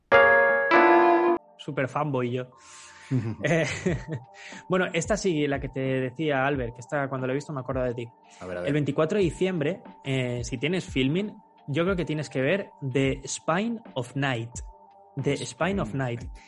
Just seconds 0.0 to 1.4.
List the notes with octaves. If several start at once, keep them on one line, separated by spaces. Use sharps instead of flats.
A#3 G#4 A#4 C#5 F5 G#6
B3 D4 E4 F4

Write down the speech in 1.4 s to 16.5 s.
Súper fanboy yo. Eh, bueno, esta sí, la que te decía Albert, que esta cuando la he visto me acuerdo de ti. A ver, a ver. El 24 de diciembre, eh, si tienes filming, yo creo que tienes que ver The Spine of Night. The Spine of Night.